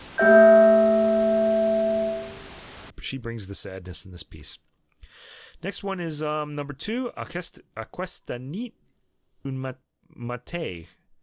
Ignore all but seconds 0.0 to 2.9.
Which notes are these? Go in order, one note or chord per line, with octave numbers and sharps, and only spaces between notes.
A3 G4 E5 G6